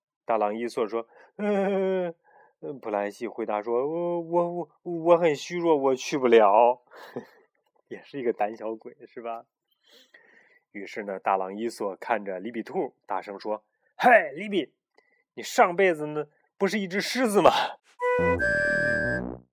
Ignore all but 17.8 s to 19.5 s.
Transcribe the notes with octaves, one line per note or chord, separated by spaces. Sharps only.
B4 B5
F2
A#1 D5 G6 G#6
D#1
B1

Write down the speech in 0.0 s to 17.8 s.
大狼伊索说：“嗯，普莱西回答说：‘我我我我很虚弱，我去不了。’也是一个胆小鬼，是吧？”于是呢，大狼伊索看着里比兔，大声说：“嗨，里比，你上辈子呢不是一只狮子吗？”